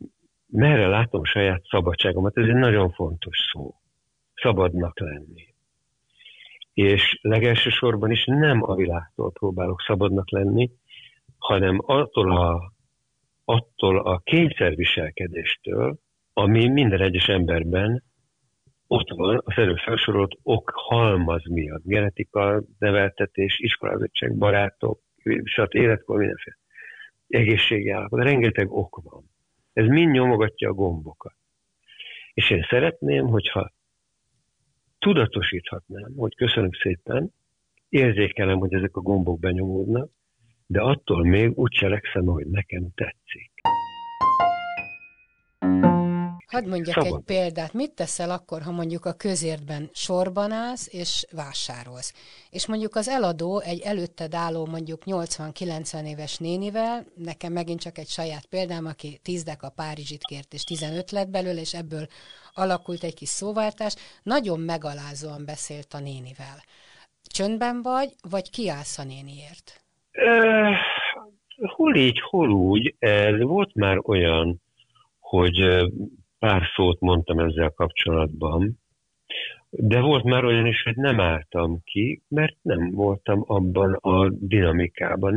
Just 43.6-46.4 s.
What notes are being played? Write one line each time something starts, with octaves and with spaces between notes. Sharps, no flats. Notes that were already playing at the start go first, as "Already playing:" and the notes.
A#5
C6
F5
D#7
F#2
F3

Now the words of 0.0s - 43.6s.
merre látom saját szabadságomat, ez egy nagyon fontos szó. Szabadnak lenni. És legelsősorban is nem a világtól próbálok szabadnak lenni, hanem attól a, attól a kényszerviselkedéstől, ami minden egyes emberben ott van, az előbb felsorolt ok halmaz miatt. Genetika, neveltetés, iskolázottság, barátok, stb. életkor, mindenféle egészségi állapot. Rengeteg ok van. Ez mind nyomogatja a gombokat. És én szeretném, hogyha tudatosíthatnám, hogy köszönöm szépen, érzékelem, hogy ezek a gombok benyomódnak, de attól még úgy cselekszem, hogy nekem tetszik.